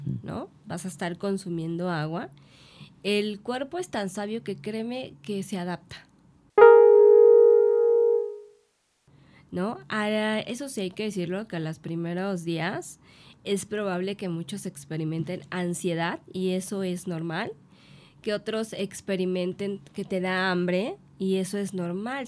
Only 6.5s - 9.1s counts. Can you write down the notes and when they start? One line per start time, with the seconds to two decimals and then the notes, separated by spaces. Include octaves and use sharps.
6.58 G#4 A#4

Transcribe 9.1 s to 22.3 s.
¿no? Ahora, eso sí hay que decirlo, que a los primeros días es probable que muchos experimenten ansiedad y eso es normal, que otros experimenten que te da hambre y eso es normal.